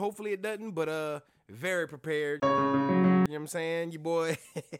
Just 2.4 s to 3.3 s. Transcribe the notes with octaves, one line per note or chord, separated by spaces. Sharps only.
C#3 C#5
C#3
C#3
F#3
F#3